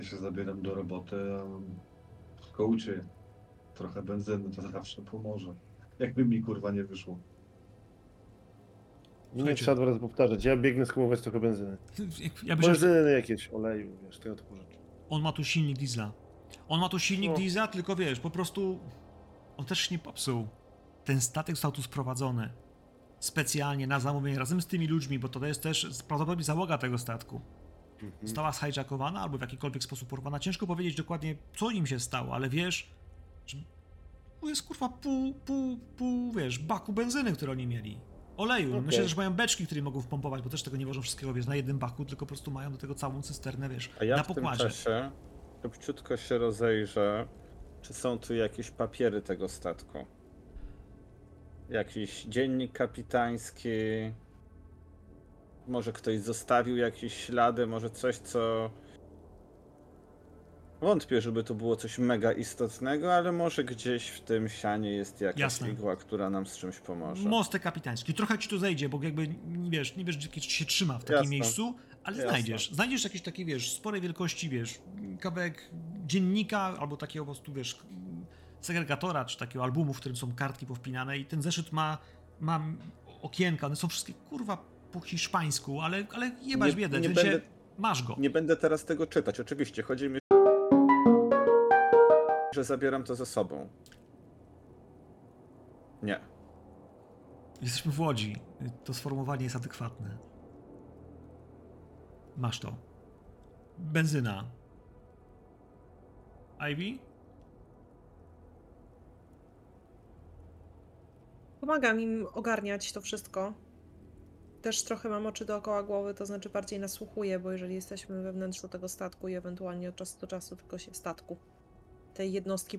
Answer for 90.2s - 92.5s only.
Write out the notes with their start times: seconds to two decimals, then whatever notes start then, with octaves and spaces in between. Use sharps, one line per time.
90.31 G4
90.46 D#5
90.72 C#4
90.89 B5
91.06 A#3
91.31 C#5
91.47 A#4
91.71 G5
91.93 A#4
92.10 D#5
92.29 G5